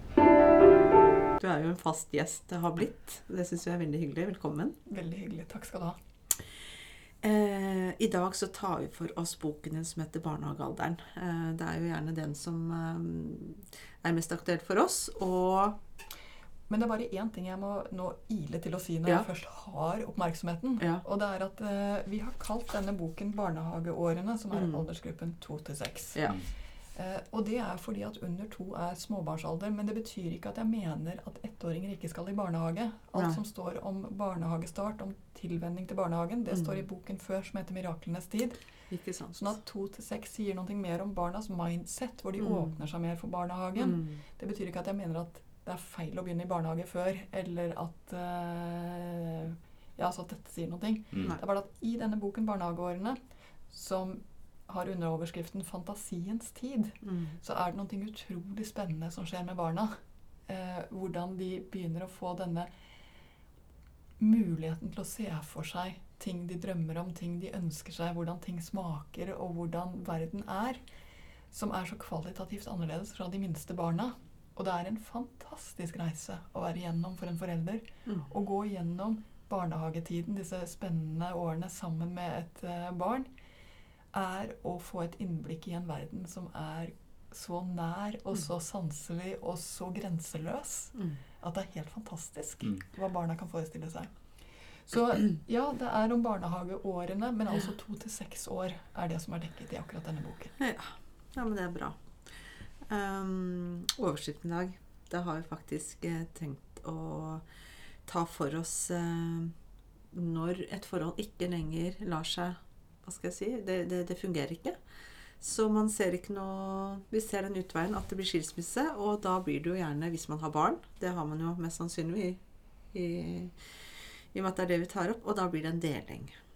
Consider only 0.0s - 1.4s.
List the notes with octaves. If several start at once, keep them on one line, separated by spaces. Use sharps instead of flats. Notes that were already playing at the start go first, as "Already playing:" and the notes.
D4 E4
E4 F#4
F4 G4
G4 A4